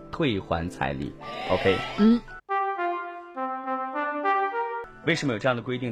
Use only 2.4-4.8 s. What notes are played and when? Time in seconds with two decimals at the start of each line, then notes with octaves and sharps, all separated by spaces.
2.50 G4
2.78 F4
3.37 C4
3.65 C4
3.95 D4
4.24 G4
4.53 A#4